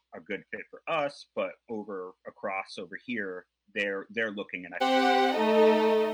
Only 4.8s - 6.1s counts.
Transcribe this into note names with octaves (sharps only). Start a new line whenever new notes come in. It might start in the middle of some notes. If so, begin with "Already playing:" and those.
Already playing: C4 G4 C5 F#5
A3 D#4 A4 D#5